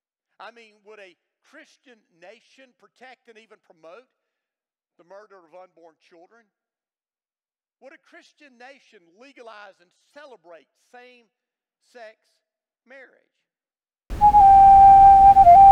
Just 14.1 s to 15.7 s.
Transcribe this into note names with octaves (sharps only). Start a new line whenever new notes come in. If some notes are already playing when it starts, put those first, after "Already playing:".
G#5
G#5
G5
G5
F5
G5